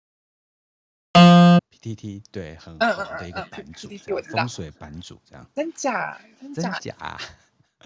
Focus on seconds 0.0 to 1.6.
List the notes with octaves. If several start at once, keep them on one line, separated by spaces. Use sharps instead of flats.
F3